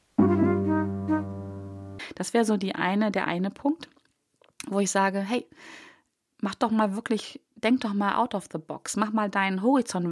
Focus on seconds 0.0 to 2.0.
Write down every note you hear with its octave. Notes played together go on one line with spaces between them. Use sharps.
G2 G3 F#4
F4
E4
G2 G3 F4
D#4
D#4